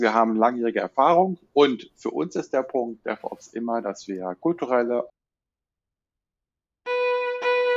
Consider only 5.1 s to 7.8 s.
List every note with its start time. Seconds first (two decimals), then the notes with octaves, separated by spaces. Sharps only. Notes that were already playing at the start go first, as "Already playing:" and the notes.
6.87 B4
7.42 B4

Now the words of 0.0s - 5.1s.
Wir haben langjährige Erfahrung und für uns ist der Punkt DevOps immer, dass wir kulturelle,